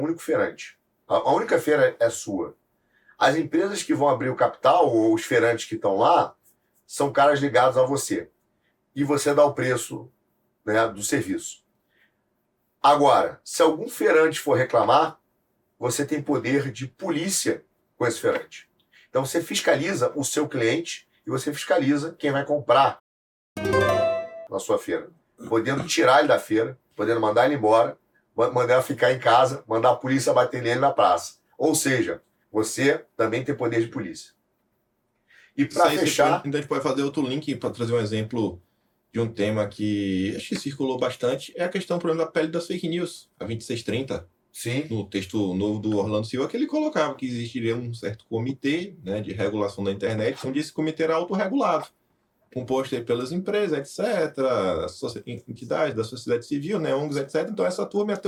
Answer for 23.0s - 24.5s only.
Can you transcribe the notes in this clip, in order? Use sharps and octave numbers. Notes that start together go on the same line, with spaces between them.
D#4
G4
C5
D5
E5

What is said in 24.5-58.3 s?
na sua feira, podendo tirar ele da feira, podendo mandar ele embora, mandar ele ficar em casa, mandar a polícia bater nele na praça. Ou seja, você também tem poder de polícia. E para fechar. Então a gente pode fazer outro link para trazer um exemplo de um tema que acho que circulou bastante, é a questão, por exemplo, da pele das fake news, a 2630. Sim. No texto novo do Orlando Silva, que ele colocava que existiria um certo comitê né, de regulação da internet, onde esse comitê era autorregulado, composto pelas empresas, etc., entidades da sociedade civil, né, ONGs, etc. Então, essa turma ia ter